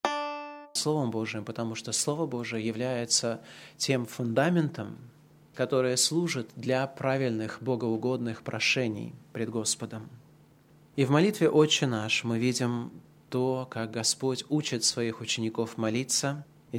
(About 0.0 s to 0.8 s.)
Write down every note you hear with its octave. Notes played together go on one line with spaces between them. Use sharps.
D4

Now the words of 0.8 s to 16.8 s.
Словом Божьим, потому что Слово Божие является тем фундаментом, которое служит для правильных богоугодных прошений пред Господом. И в молитве «Отче наш» мы видим то, как Господь учит своих учеников молиться. И